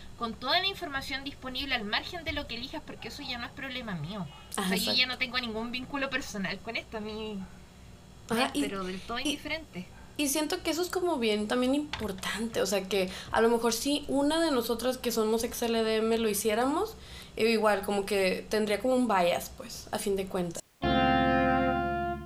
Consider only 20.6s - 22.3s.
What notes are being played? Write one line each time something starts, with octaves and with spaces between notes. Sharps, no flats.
C#2 A2 D#3 C4 F4